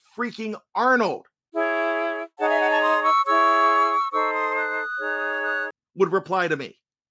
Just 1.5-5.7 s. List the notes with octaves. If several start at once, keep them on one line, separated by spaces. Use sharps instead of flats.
E4 G#4 C#5
D#4 G#4 C#5 F#5 A5
E5 G#5
F#5 A5
A5 C#6
C6 D#6
C#6 E6
E4 G#4 C#5 C#6 E6
D#4 A4 C5 C#6 E6
C6 D#6
D#6 F#6
D#4 G#4 C#5
D#6 F#6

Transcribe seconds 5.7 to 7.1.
would reply to me.